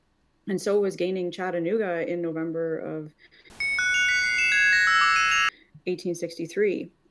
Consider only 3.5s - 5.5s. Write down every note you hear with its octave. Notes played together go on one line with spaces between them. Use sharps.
C#7
F#6
F7
B6
C7
E7
G#6
A#6
E6
D6
D#7
F7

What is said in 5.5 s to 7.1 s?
1863.